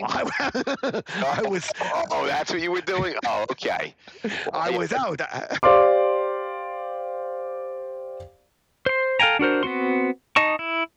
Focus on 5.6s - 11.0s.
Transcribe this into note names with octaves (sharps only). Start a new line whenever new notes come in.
G4 C5 D5 F5 C6 D6
C5 C6
A4 F5 G5 G#5 A#5
D4 F#4 A#4 C5
B3 C4 F#4 C6
D#4 D#5 A5 C#6
E4